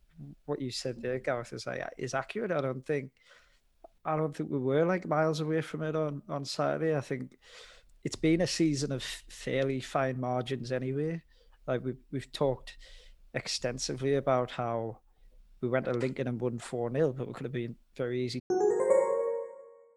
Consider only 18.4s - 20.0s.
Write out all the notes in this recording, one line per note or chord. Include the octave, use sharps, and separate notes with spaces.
F#4
G#4
A#4
C5
A#4 C#5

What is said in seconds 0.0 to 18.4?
what you said there, Gareth, is like is accurate. I don't think I don't think we were like miles away from it on on Saturday. I think it's been a season of fairly fine margins anyway. Like we've we've talked extensively about how we went to Lincoln and won four 0 but we could have been very easy